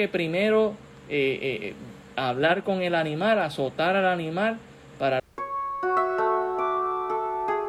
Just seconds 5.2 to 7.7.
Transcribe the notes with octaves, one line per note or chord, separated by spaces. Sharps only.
C#5
F#4
E5
A3
D6
A4
G#4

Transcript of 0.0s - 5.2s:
que primero eh, eh, hablar con el animal, azotar al animal, para